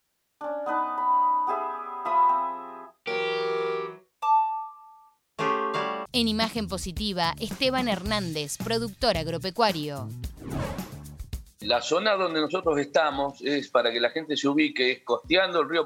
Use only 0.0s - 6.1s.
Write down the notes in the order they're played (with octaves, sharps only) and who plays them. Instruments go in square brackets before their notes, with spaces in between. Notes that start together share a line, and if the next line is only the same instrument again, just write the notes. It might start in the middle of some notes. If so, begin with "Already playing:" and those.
[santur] C#4 D4
B3 D#4 B4 A5
B5
B3 G4 G#4 E5
F3 E5 B5 D#6
C4
[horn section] E3 F#3 [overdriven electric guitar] G4 [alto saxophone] A#4
[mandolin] A5 D6
[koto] A3 C#4 F4 G4 G#4
G3 E4 F#4 F5